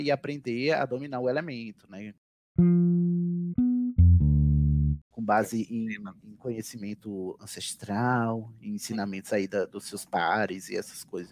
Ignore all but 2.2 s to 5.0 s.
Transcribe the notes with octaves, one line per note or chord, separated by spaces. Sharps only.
F3
B3
F2
D2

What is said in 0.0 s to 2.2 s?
e aprender a dominar o elemento, né?